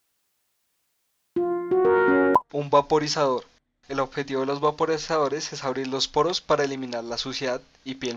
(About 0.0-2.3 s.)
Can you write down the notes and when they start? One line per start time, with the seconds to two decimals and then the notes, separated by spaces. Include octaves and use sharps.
1.36 F4
1.71 F#4
1.85 A#4
2.08 C#4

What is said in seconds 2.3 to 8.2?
Un vaporizador. El objetivo de los vaporizadores es abrir los poros para eliminar la suciedad y piel